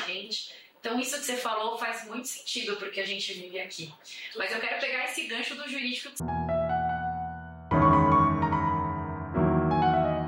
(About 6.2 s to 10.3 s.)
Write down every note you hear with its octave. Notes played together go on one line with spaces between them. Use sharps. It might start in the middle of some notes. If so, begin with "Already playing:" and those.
Already playing: E2 B2 A#3
G#5
E5
F#5
F#5
F#1 E2 D#3 G#3 C#4 B5
C#6
B5
C#6
A#5
B5
E2 D#3 F#3 A#3 E4
G#5
F#5
E5
D#5